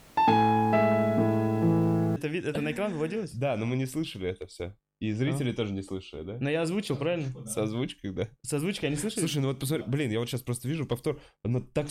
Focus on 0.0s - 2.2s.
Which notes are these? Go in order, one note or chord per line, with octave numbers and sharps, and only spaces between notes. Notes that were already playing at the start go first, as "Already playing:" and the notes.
A5
A2 G#5
G#3 E5
A2
E3